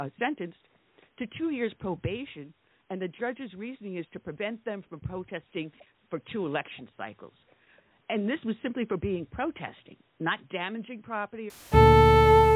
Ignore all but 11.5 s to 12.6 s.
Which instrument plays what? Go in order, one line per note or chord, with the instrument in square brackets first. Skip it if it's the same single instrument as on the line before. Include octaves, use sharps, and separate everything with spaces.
[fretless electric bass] D2 A#2 [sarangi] A4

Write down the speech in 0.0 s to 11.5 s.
uh, sentenced to two years probation, and the judge's reasoning is to prevent them from protesting for two election cycles. And this was simply for being protesting, not damaging property